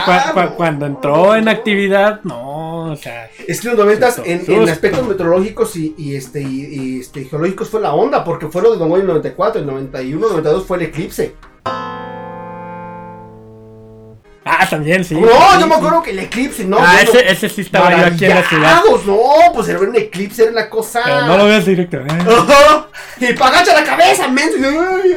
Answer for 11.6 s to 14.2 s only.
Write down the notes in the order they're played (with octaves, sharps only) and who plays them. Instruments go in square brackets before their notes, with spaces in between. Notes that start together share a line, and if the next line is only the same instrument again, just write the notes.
[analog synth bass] A2 [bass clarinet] F3 [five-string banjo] B3 C4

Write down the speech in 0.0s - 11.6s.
cua- cua- cuando entró en actividad, no, o sea, Es que los noventas Susto, en, en aspectos meteorológicos y, y, este, y, y, este, geológicos fue la onda, porque fue lo de Don Goyo en el 94, el 91, 92 fue el eclipse.